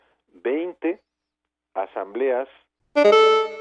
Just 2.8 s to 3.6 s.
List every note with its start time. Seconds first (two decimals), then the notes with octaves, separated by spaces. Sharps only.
2.96 D4
3.04 G#3
3.12 A4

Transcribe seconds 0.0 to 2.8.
20 asambleas